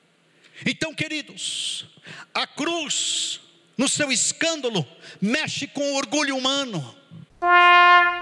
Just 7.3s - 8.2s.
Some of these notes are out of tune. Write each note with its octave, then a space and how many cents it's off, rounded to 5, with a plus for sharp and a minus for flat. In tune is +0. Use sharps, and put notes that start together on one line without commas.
F4 +20